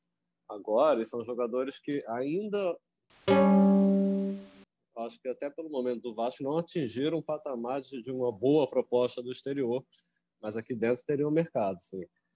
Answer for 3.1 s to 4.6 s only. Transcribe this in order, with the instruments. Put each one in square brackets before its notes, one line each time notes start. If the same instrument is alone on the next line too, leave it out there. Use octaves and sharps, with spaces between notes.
[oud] G3 C#4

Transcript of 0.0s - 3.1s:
agora e são jogadores que ainda,